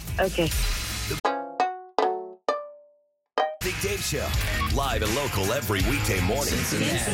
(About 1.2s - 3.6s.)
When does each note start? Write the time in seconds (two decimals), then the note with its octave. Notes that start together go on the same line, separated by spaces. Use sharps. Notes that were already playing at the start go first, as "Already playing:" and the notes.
1.25 E3 F3 C#4
1.60 F#4
1.98 F#3 A3
2.48 D5
3.38 D#5 G5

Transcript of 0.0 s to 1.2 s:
Okay. The